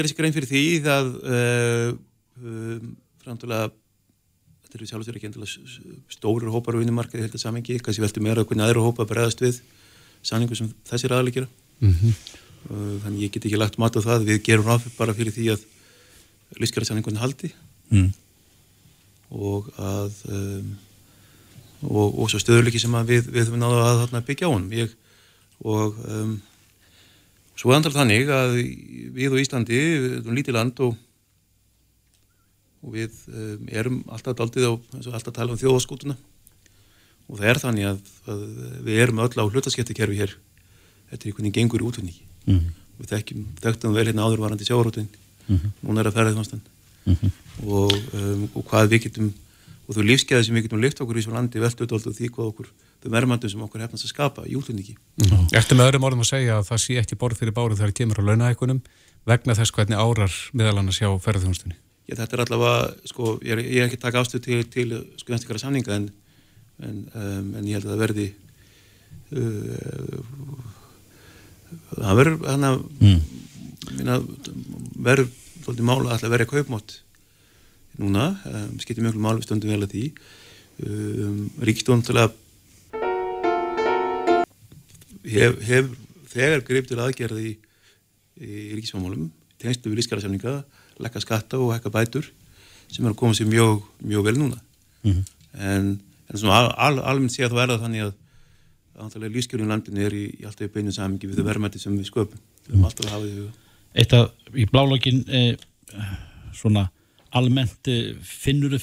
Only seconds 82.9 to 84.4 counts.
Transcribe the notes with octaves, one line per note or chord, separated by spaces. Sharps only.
A4
F#4 A#4
F4 A4
A4
F#4 A#4
F4 A4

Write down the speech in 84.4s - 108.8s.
hef, hef þegar greip til aðgerði í, í ríkisfamálum tengstu við lífskjara lekka skatta og hekka bætur sem er að koma sér mjög, mjög vel núna. Mm -hmm. en, en svona al, al, almennt sé að það verða þannig að antalega lífskjörun landinu er í, í alltaf í beinu samingi við það verðmætti sem við sköpum. Við höfum alltaf að hafa því Eitt af í blálogin eh, svona almennt eh, finnur þau